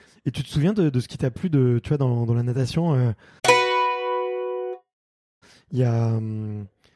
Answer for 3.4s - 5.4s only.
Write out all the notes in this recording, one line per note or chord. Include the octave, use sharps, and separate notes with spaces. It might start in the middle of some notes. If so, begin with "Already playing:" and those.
F#4 B4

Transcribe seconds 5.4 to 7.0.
il y a hum,